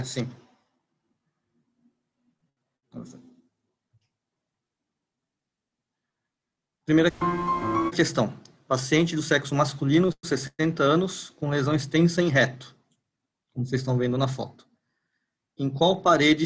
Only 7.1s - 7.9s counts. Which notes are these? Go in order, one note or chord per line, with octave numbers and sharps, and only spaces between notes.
F3 C6
C6
A2
C#6